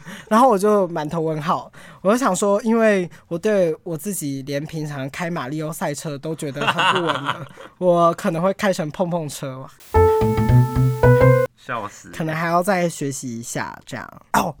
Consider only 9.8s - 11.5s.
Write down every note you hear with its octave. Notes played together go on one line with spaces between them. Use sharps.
F2 A4
A2
A2
B2
C3
B2 B4
C3 C5